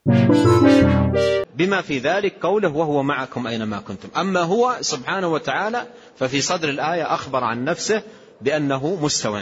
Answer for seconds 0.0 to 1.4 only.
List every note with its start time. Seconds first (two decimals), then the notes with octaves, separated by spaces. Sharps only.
0.06 A2 C3 F#3 A#3
0.29 D4 E4 B4 B5
0.44 G2 A#2 F4 A4 B5 E6
0.61 C#4 D#4 G4 C5 D5
0.80 F2 B2 G3
1.13 G4 A#4 D5